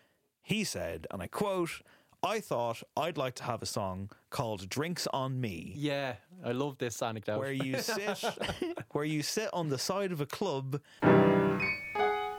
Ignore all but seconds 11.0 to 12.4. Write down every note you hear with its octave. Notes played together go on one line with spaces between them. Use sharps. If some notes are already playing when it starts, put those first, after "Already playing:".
G2 C3 D#3 E3 F#3 G3
C#7 D#7
G#4 F#5